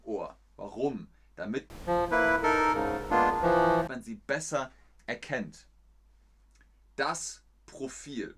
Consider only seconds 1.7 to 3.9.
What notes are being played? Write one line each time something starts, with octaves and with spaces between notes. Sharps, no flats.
F3
A#3 E4 B4
D#4 A4 A#4
G#2 C#3
G#3 A#3 B3 D4 F4
E3 F3